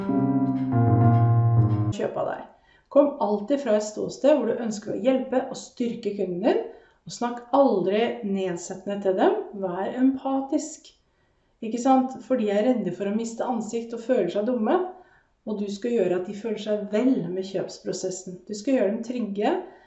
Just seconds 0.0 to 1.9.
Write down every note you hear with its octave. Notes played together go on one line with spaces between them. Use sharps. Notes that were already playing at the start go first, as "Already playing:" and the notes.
Already playing: G3
C#3
C3
A#2
G#2
A#2
G#2